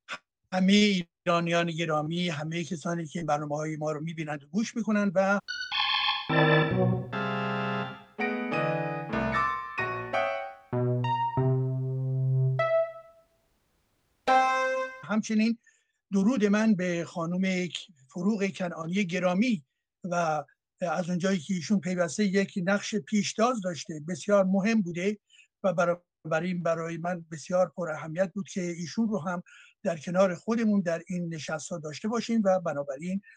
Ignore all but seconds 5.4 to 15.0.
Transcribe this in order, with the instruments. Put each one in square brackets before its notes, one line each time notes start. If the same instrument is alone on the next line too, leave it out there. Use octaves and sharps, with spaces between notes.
[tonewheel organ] F#6
G#5 A5 C6 C#6
D#3 C4 E4 D5 A5
B2 F#3
[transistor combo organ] C3 G3 G#4 E5 F5 A5
[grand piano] G#3 A3 B3 F#5 A#6 D7
D3 E3 D#5 D#7
C2 A2
C6 D6 E6 A6 A#6 C#7
A#1 F#4 C#6 A#6 D#7
C#5 E5 F#5 G5 D#6
[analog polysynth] B2
A#5
C3
E5
[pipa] C4 G5 [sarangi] C5